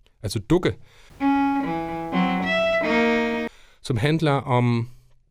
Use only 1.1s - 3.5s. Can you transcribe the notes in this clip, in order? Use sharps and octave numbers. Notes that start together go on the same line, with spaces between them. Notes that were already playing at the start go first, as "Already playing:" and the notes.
C#4
E3
F#3 C4
E5
A#3 D#4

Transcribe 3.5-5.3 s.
som handler om